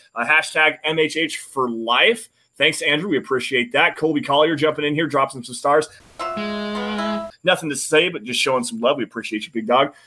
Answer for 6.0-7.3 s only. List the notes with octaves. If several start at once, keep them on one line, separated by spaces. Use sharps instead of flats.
F#3 F4 E5
G#3
B3 F4
E4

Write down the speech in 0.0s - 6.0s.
Uh, hashtag MHH for life. Thanks, Andrew. We appreciate that. Colby Collier jumping in here, dropping some stars.